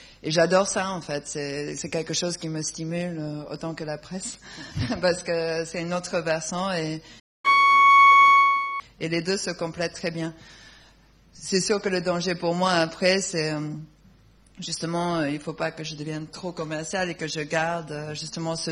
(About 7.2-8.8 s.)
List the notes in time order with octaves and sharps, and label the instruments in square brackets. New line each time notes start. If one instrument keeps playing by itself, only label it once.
[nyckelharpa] C#6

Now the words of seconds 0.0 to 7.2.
j'adore ça en fait. C'est quelque chose qui me stimule euh, autant que la presse parce que c'est une autre versant et,